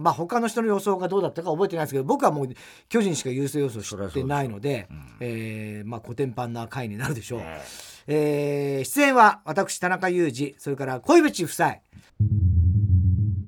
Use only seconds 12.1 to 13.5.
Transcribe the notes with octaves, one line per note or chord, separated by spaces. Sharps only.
G#2
G#2
F#2
F2
F#2
G#2
F#2
F#2
G#2